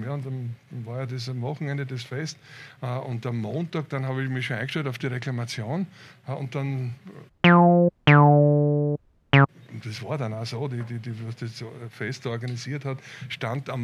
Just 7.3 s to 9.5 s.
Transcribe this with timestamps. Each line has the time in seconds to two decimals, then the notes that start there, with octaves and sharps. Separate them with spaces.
7.44 F3
8.07 D3
9.33 C#3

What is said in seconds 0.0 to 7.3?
Ja? Und dann war ja das am Wochenende das Fest. Äh, und am Montag, dann habe ich mich schon eingestellt auf die Reklamation. Und dann